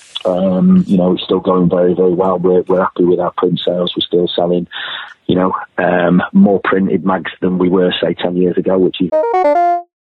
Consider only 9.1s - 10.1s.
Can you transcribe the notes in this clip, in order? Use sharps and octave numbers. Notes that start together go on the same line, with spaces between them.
D#4
A#4
F#4
D4
F4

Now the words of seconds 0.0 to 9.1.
Um, you know, it's still going very, very well. We're, we're happy with our print sales. We're still selling you know, um, more printed mags than we were, say, 10 years ago, which is